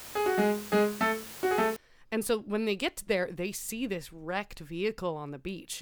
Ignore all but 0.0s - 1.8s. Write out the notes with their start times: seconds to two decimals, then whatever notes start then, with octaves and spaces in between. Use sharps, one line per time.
0.15 G#4
0.26 F#4
0.38 G#3 G#4
0.72 G#3 G#4
1.01 A3 A4
1.43 F#4
1.51 G#4
1.58 A3 A4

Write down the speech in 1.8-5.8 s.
And so when they get there, they see this wrecked vehicle on the beach.